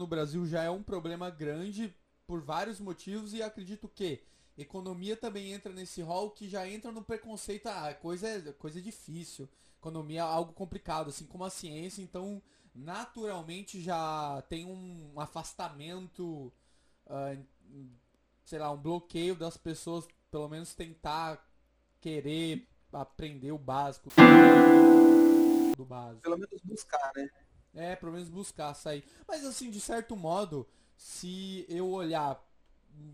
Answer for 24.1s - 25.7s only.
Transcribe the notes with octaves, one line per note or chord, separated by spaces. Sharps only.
B3 C4 D4 E4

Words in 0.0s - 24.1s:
no Brasil já é um problema grande por vários motivos e acredito que Economia também entra nesse rol que já entra no preconceito, ah, coisa, coisa difícil. Economia é algo complicado, assim como a ciência, então naturalmente já tem um afastamento, uh, sei lá, um bloqueio das pessoas, pelo menos tentar querer aprender o básico